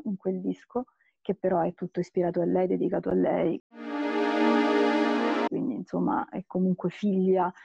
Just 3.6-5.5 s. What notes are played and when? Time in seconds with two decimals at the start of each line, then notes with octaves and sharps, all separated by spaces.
3.70 A#3 D4 D#4 G#4
5.00 A#3 C4 F4 A#4 E5